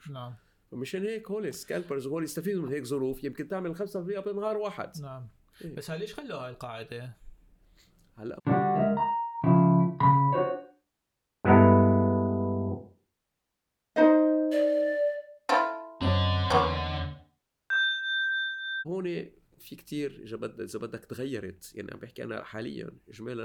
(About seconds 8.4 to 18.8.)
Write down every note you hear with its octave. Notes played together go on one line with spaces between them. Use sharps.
D3 G3 D4 E4 F#4
D2 G#3 A#4 E5
A#5
C#2 C#3 F3 E4
C#3 B5
D4 F#4 C5 C#5
G2 G#3 B3 E4 A4 A#5
D#4 C5 D#5
D5
E4 F4 A4
F#2 D3 C4 C#5 D#5
E2 A#3 B3 C#4
G6